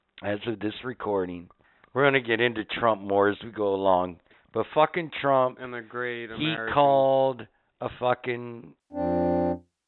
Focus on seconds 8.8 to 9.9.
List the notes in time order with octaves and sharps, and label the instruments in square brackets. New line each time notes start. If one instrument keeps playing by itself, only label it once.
[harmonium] F2 C4 D4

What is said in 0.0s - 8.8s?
as of this recording. We're going to get into Trump more as we go along. But fucking Trump, and the great American. he called a fucking